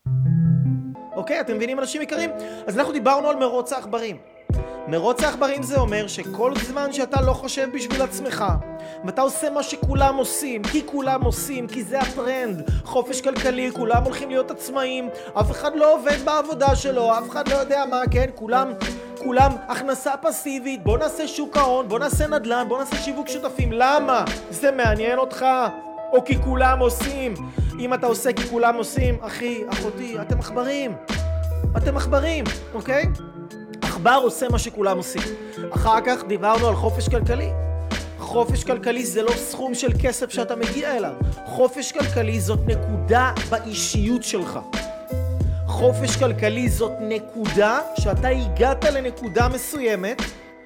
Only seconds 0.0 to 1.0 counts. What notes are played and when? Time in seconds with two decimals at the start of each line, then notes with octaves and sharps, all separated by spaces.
0.06 C3
0.25 E3
0.45 C3
0.65 C4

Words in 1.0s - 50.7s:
אוקיי? אתם מבינים אנשים יקרים? אז אנחנו דיברנו על מרוץ העכברים. מרוץ העכברים זה אומר שכל זמן שאתה לא חושב בשביל עצמך ואתה עושה מה שכולם עושים, כי כולם עושים, כי זה הטרנד, חופש כלכלי, כולם הולכים להיות עצמאים, אף אחד לא עובד בעבודה שלו, אף אחד לא יודע מה, כן, כולם, כולם הכנסה פסיבית, בוא נעשה שוק ההון, בוא נעשה נדל"ן, בוא נעשה שיווק שותפים, למה? זה מעניין אותך? או כי כולם עושים? אם אתה עושה כי כולם עושים, אחי, אחותי, אתם עכברים. אתם עכברים, אוקיי? עכבר עושה מה שכולם עושים. אחר כך דיברנו על חופש כלכלי. חופש כלכלי זה לא סכום של כסף שאתה מגיע אליו. חופש כלכלי זאת נקודה באישיות שלך. חופש כלכלי זאת נקודה שאתה הגעת לנקודה מסוימת